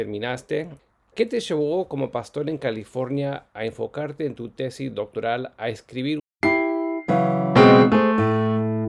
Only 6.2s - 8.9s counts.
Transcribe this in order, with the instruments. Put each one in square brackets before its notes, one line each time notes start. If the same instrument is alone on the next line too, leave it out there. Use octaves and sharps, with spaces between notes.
[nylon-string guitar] E4 G4 [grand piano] C7
[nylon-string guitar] C#3 E3 F#3
[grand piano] B2 G#3 C4
[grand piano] A3 [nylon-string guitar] G#4 C5
[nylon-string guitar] A2